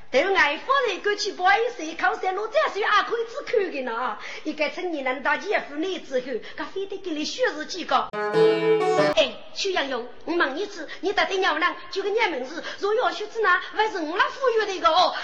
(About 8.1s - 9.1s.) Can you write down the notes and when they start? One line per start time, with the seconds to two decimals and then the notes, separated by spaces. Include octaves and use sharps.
8.13 G#3
8.34 E3 A4
8.80 F#4
8.97 D3 G3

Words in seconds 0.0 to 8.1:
都爱放在过去不好意思，靠山路再水也可以只看的呢。一个成年人到结婚了之后，他非得给你学识几高。